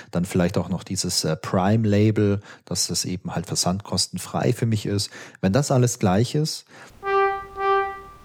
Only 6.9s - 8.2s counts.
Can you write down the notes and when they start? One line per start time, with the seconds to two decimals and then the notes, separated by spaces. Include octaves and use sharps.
7.05 G4
7.57 G4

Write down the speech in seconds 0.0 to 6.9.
dann vielleicht auch noch dieses äh, Prime Label, dass das eben halt versandkostenfrei für mich ist, wenn das alles gleich ist,